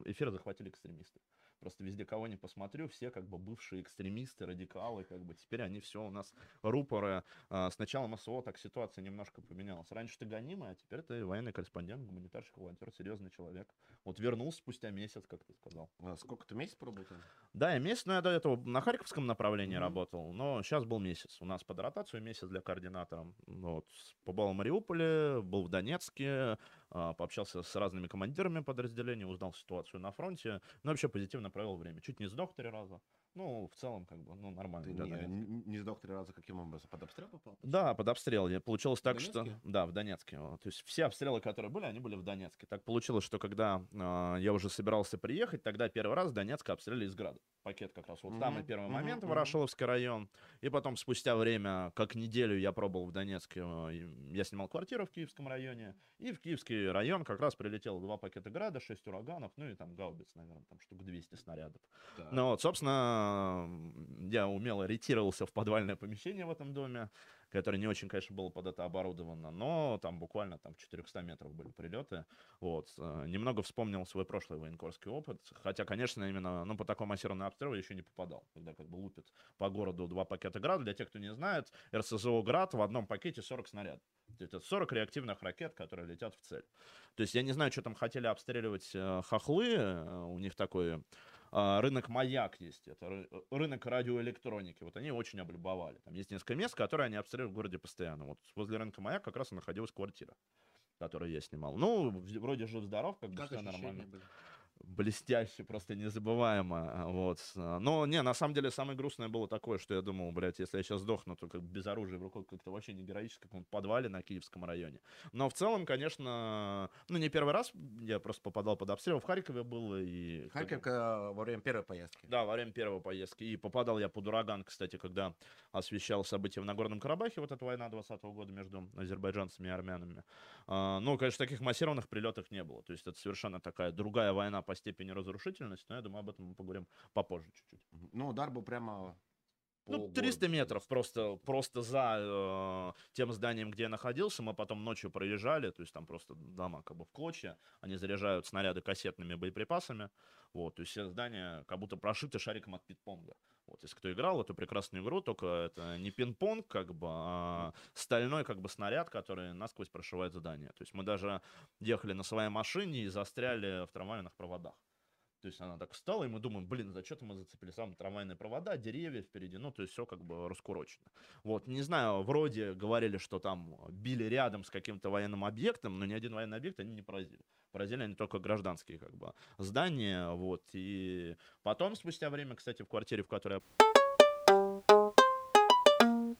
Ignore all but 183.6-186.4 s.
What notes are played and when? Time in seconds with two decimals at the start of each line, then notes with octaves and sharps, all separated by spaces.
183.80 A4
183.95 C#5
184.20 D5
184.48 G3
184.89 G#3
185.18 C5
185.55 G#4
185.70 B5
185.86 D5
186.00 A#3